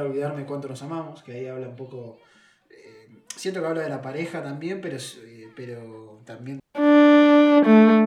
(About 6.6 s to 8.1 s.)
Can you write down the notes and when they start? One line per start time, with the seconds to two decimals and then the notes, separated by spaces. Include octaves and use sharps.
6.79 D4
7.66 A3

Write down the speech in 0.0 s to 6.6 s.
a olvidarme cuánto nos amamos, que ahí habla un poco, eh, siento que habla de la pareja también, pero, eh, pero también